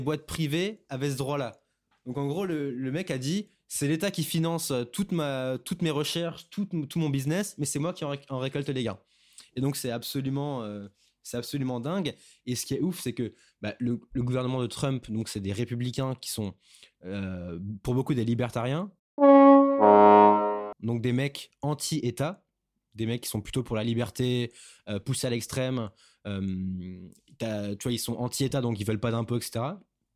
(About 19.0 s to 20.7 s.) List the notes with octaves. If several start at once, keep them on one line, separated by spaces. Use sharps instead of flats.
C#4
G#2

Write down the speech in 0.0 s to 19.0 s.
boîtes privées avaient ce droit-là. Donc en gros, le, le mec a dit, c'est l'État qui finance euh, toute ma, toutes mes recherches, tout, tout mon business, mais c'est moi qui en, récolte les gains. Et donc c'est absolument, euh, absolument dingue. Et ce qui est ouf, c'est que bah, le, gouvernement de Trump, donc c'est des républicains qui sont euh, pour beaucoup des libertariens,